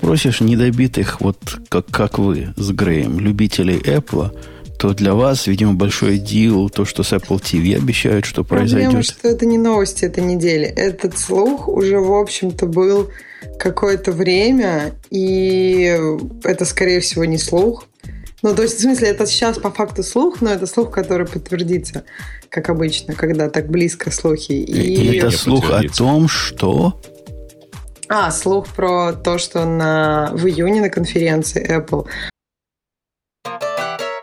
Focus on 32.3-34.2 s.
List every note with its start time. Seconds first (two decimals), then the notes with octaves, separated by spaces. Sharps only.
33.45 F3 A#3
33.61 A3 D5
33.77 E3 G4 C#5 F#5
33.99 A#4 C#5 E5